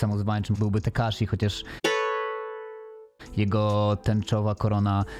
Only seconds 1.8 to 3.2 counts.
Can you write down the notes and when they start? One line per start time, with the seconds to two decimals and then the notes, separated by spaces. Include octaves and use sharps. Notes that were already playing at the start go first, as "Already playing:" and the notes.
1.84 A4 B4 C#5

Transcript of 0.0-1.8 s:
Samozwańczym byłby Tekashi, chociaż